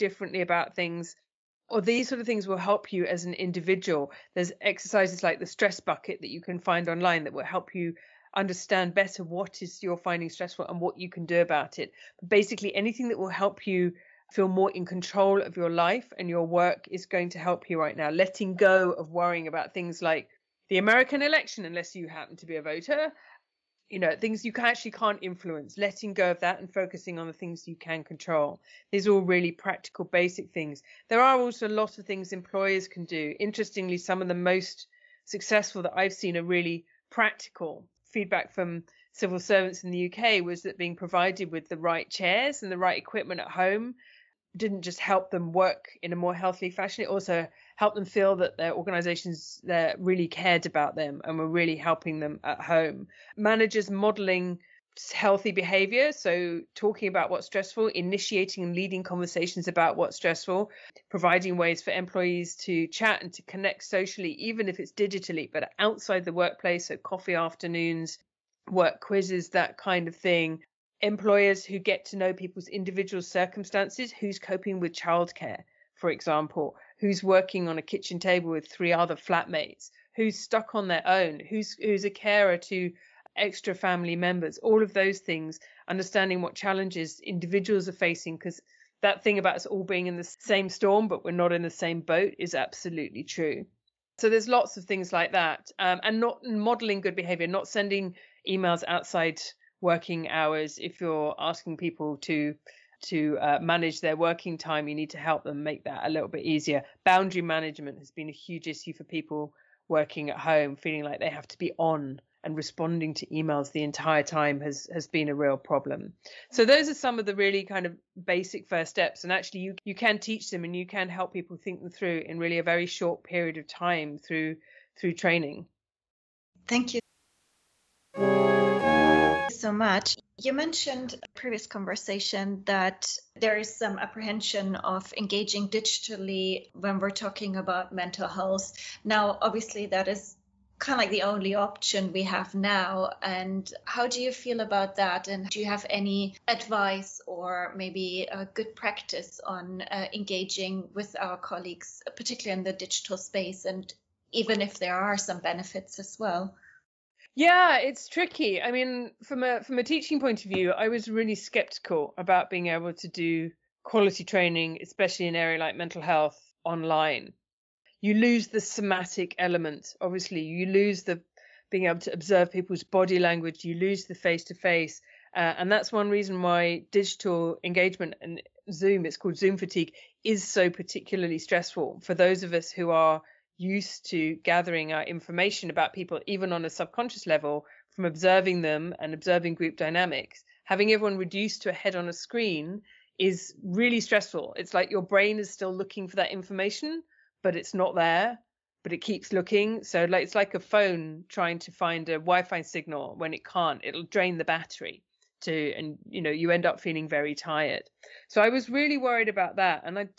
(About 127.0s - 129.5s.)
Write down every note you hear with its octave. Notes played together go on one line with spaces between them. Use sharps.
C3 G3 G#4 C#5
D#2 C#5 G#5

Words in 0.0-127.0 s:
differently about things. Or these sort of things will help you as an individual. There's exercises like the stress bucket that you can find online that will help you understand better what is you're finding stressful and what you can do about it. But basically, anything that will help you feel more in control of your life and your work is going to help you right now. Letting go of worrying about things like the American election, unless you happen to be a voter, you know things you actually can't influence. Letting go of that and focusing on the things you can control. These are all really practical basic things. There are also a lot of things employers can do. Interestingly some of the most successful that i've seen are really practical. Feedback from civil servants in the uk was that being provided with the right chairs and the right equipment at home didn't just help them work in a more healthy fashion, it also helped them feel that their organizations that really cared about them and were really helping them at home. Managers modeling healthy behavior, so talking about what's stressful, initiating and leading conversations about what's stressful, providing ways for employees to chat and to connect socially, even if it's digitally, but outside the workplace, so coffee afternoons, work quizzes, that kind of thing employers who get to know people's individual circumstances, who's coping with childcare, for example, who's working on a kitchen table with three other flatmates, who's stuck on their own, who's who's a carer to extra family members, all of those things, understanding what challenges individuals are facing, because that thing about us all being in the same storm, but we're not in the same boat is absolutely true. So there's lots of things like that, um, and not modeling good behavior, not sending emails outside working hours, if you're asking people to to uh, manage their working time, you need to help them make that a little bit easier. Boundary management has been a huge issue for people working at home, feeling like they have to be on and responding to emails the entire time has has been a real problem. So those are some of the really kind of basic first steps and actually you you can teach them and you can help people think them through in really a very short period of time through through training. Thank you